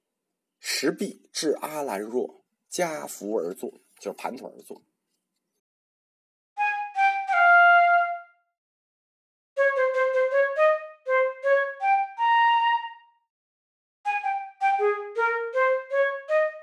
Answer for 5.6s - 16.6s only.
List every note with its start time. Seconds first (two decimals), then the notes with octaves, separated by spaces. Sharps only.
6.58 G#5
6.96 G5
7.28 G5
7.33 F5
9.57 C#5
9.76 C5
9.94 C5
10.13 C5
10.32 C#5
10.57 D#5
11.07 C5
11.44 C#5
11.81 G5
12.18 A#5
14.05 G#5
14.23 G5
14.61 G5
14.79 G#4
15.16 A#4
15.54 C5
15.91 C#5
16.29 D#5